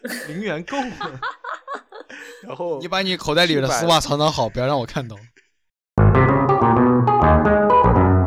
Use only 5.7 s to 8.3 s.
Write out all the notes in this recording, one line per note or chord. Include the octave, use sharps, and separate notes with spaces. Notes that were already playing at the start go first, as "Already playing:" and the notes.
G#1
C3
C#3
G4
A#2
B2
G#4
D#2
G#3
B4
A#1
F#2